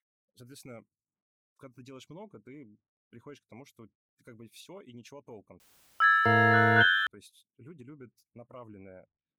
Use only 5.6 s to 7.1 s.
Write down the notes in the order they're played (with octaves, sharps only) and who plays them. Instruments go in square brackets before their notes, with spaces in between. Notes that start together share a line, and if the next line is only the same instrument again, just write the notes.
[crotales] E6 G#6 A6
[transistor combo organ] A2 A#4 F5
[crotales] E6 F#6 A6
F#6 G6 G7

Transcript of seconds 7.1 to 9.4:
То есть люди любят направленное